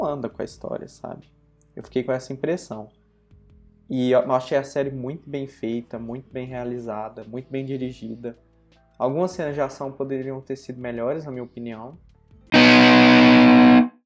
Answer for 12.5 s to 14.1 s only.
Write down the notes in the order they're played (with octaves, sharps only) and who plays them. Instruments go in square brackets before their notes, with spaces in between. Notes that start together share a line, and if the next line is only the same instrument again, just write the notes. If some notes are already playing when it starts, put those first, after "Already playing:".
[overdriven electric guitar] B3 D#4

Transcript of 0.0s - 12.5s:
anda com a história, sabe? Eu fiquei com essa impressão. E eu achei a série muito bem feita, muito bem realizada, muito bem dirigida. Algumas cenas de ação poderiam ter sido melhores, na minha opinião.